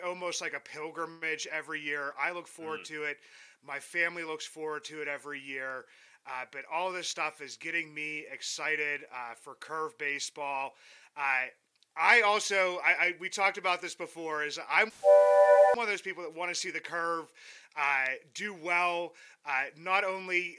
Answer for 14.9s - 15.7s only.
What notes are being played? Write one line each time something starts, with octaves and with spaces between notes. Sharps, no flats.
B4 D5 G5